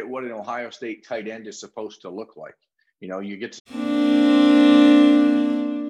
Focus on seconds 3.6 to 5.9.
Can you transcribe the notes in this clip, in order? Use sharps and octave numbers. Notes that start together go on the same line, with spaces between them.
A#3 C4 D4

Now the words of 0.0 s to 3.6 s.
at what an Ohio State tight end is supposed to look like? you know you get to